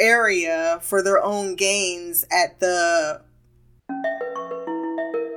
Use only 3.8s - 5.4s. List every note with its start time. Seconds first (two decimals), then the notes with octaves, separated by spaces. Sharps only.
3.89 C#4
4.04 E5
4.21 B4
4.36 C#6
4.51 B4
4.67 E4
4.83 E4
4.98 E5
5.14 A#4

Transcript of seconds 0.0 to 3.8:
area for their own gains at the